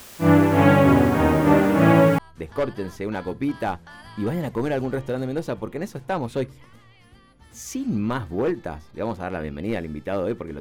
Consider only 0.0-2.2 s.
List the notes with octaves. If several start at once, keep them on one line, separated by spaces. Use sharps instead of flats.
G2 E3 D4
G2 D3 C#4
E2 B2
D#2 D#3 D#4
G2 D#3 D4
A2 E3 C#4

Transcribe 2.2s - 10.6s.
descórtense una copita y vayan a comer a algún restaurante de Mendoza porque en eso estamos hoy. Sin más vueltas, le vamos a dar la bienvenida al invitado de hoy porque lo